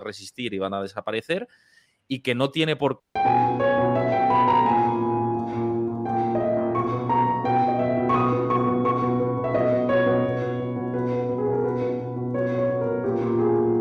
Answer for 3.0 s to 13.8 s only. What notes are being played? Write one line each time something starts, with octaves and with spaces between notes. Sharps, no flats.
G5
B2 G#5
B2
B2 C#5
B2
B2 E5
B2 G5
B2 B5
B2 A#5
A#2 G#5
A#2
A#2
A#2
A#2
A#2
A#2
A#2
A#2 G5
A#2
D#5
A#2 E5
A#2
B2 C#6
B2
B2 A#5
B2
B2 G5
B2
D#5
B2 E5
B2
C#6
B2 D#6
B2
B2 C#6
B2
B2 C#6
B2
B2
B2
E5
B2 D#5
B2
B2 C#5
B2
B2
B2
B2
B2
B2 B4
B2
B2
G#4
B2
A#4
B2 B4
B2
B2
B2
B2 C#5
B2
C#5
B2
B2 A#4
A#2 G4
A#2
A#2 G#4
A#2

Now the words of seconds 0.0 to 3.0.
resistir y van a desaparecer, y que no tiene por